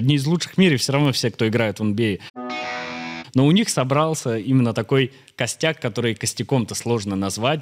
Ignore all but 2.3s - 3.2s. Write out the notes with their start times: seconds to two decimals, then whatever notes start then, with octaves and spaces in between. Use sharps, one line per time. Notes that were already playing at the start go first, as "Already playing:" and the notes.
2.36 B2 B3
2.50 D#4
2.62 E2